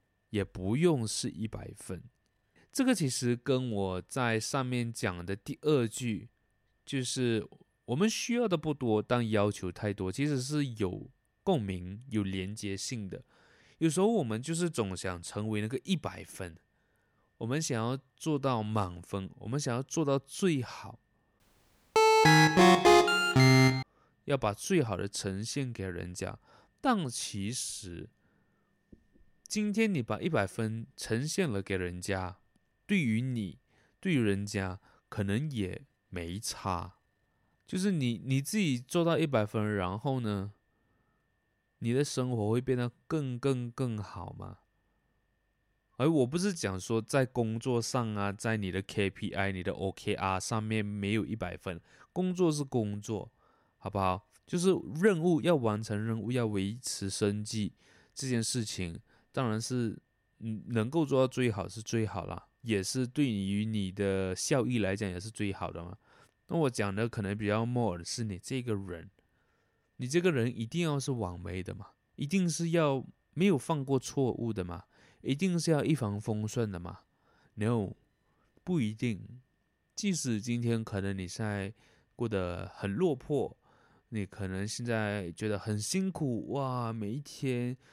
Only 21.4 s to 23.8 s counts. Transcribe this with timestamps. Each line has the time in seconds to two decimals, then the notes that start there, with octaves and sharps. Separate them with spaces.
21.96 A4
22.25 D#3 G#5 B6
22.57 F#3 F4 F#4
22.84 F4 G#4
23.08 F6
23.36 C3 C7